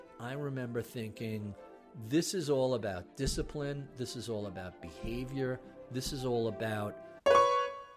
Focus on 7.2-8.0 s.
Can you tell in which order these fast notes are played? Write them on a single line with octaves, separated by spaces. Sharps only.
C#5 B4 C#6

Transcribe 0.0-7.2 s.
I remember thinking, this is all about discipline, this is all about behavior, this is all about